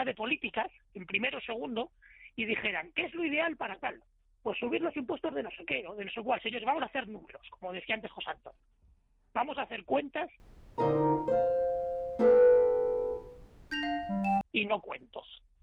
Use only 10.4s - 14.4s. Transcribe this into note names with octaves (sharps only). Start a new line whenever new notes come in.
D3 C4 D#4 F4 A#4 A#5
C5 F5
C4 F4 G4 A4 B4 G5
D4 G6 A#6 F7
F5
G3
G5 E7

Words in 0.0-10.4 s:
de políticas, en primero o segundo, y dijeran, ¿qué es lo ideal para tal? Pues subir los impuestos de no sé qué o de no sé cuál. Señores, vamos a hacer números, como decía antes José Antonio. Vamos a hacer cuentas